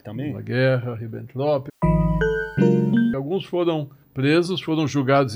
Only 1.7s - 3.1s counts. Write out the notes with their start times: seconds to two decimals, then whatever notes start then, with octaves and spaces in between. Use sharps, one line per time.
1.82 G#1 D#3 F3 D#5 B5
2.21 A4 F#6 G6
2.57 C#3 F#3 G#3 D4 F4 A#4
2.93 A#3 G6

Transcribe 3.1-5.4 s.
Alguns foram presos, foram julgados